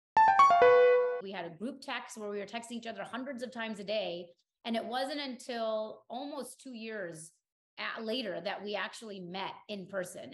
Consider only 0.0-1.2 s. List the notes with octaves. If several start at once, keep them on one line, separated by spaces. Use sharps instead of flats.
A5
G5
C#6
F5
B4